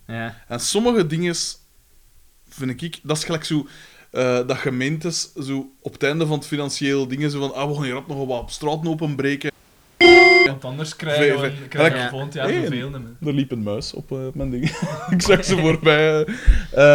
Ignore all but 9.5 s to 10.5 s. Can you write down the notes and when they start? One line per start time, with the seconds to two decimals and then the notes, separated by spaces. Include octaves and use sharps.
10.01 F4 F#4 C7 G7